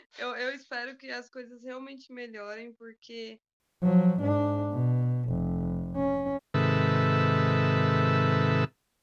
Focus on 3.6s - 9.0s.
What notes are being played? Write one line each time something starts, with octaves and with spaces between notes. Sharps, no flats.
F3 F#3
G#2 D4
B2
F1
C#4
G#2 C3 D#3 A4 B4 E5